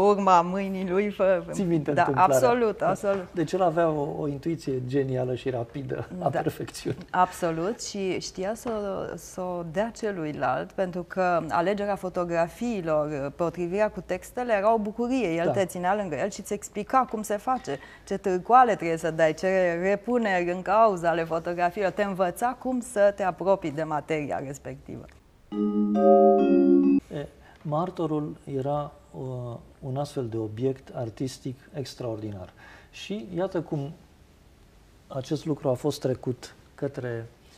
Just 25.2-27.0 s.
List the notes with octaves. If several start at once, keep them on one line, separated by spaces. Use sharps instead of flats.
G#3 D#4 G#4
G#3 D#4 G4 C#5 F5
G3 C#4 F4
G#3 C#4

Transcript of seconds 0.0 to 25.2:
urma mâinii lui. Fă... Ții minte Da, absolut, da. absolut. Deci el avea o, o intuiție genială și rapidă a da. perfecțiunii. Absolut și știa să, să o dea celuilalt, pentru că alegerea fotografiilor, potrivirea cu textele era o bucurie. El da. te ținea lângă el și îți explica cum se face, ce târcoale trebuie să dai, ce repuneri în cauza ale fotografiilor. Te învăța cum să te apropii de materia respectivă.